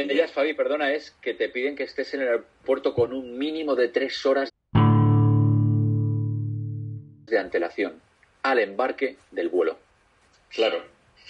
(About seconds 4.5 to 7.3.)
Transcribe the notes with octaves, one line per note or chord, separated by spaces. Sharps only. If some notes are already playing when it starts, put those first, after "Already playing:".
A2 D3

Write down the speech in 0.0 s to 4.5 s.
ellas, Fabi, perdona, es que te piden que estés en el aeropuerto con un mínimo de tres horas